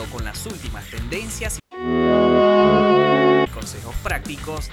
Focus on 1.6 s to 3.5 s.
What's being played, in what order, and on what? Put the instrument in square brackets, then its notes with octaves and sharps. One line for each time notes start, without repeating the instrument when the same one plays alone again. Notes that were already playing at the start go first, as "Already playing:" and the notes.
[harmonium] E2 [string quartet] F#4
[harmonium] G#3
G#3
D2
D2
C#4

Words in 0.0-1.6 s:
con las últimas tendencias